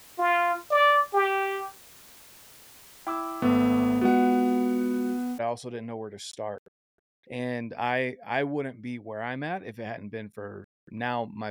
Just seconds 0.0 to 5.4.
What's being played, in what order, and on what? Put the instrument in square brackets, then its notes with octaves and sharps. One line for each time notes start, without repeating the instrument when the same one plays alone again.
[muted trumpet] F4
D5
G4
[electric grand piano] E4 [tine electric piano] G5 D6 E6
[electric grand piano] G#1 A3 B3
[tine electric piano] G#3 F4 F#4 [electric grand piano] B3 F#5